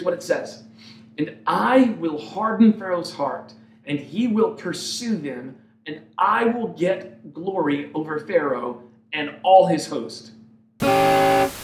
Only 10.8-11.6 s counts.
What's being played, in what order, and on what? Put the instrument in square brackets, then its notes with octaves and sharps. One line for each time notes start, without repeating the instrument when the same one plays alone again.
[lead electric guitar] C#4 G4